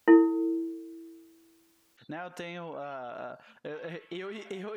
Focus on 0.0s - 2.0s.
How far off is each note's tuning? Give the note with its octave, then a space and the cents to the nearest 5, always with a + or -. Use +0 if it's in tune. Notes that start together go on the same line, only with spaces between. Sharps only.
E4 +0 A4 +35